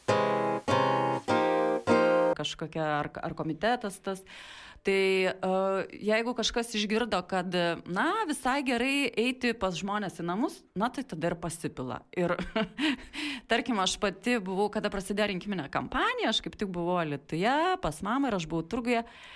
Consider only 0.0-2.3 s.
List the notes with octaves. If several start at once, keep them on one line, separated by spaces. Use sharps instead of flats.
C3 E3 G#3 C#4
C3 E3 G#3 C#4
F3 A#3 D#4 G4 C5
F3 A#3 D#4 G4 C5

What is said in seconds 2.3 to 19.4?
kažkokia, ar, ar komitetas tas. Tai jeigu kažkas išgirdo, kad, na, visai gerai eiti pas žmonės į namus, na, tai tada ir pasipila. Ir, tarkim, aš pati buvau, kada prasidėjo rinkiminė kampanija, aš kaip tik buvau Lietuvoje, pas mamą ir aš buvau turguje.